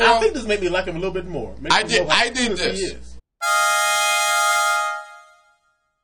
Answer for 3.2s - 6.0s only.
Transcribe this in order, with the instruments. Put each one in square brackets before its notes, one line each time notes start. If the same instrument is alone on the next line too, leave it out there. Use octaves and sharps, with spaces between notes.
[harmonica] D#5 F5 G#5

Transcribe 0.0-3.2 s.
I think this made me like him a little bit more. Make I did. I did this.